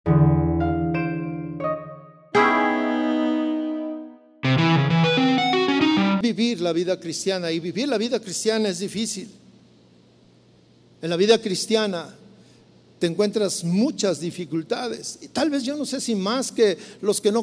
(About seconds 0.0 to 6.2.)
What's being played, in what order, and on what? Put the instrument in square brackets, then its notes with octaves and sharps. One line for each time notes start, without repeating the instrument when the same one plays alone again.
[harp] E2 D3
F5 F6
C5 D7 E7
C#5 D#5
[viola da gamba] B3 [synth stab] C#4 E4 G5 [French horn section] D#4 [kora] G#4
[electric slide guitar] C3
E3
C#3
E3
B4
C4
F#5
F#4
C#4
D#4
G3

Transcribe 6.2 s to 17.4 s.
vivir la vida cristiana y vivir la vida cristiana es difícil. En la vida cristiana te encuentras muchas dificultades y tal vez yo no sé si más que los que no